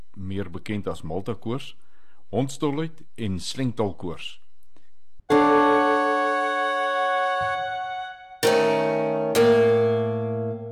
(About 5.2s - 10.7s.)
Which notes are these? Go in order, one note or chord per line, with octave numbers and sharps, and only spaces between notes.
D4 A4 C#5 F5 F#5
D#3 A3 C#4
A2 A#3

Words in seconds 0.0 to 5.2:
meer bekend as Malta-koors, hondstolheid en slengtalkoors.